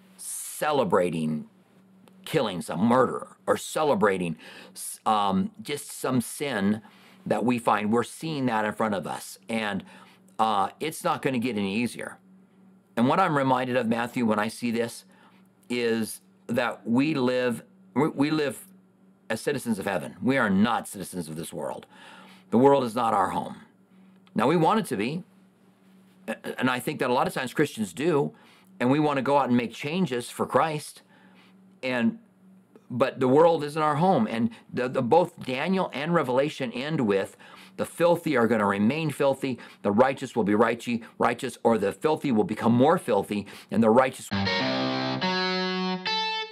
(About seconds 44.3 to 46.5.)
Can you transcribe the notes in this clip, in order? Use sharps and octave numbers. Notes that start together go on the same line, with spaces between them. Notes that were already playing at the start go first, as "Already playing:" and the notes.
G2
A#4 C#5
C2 C3
F#3
A4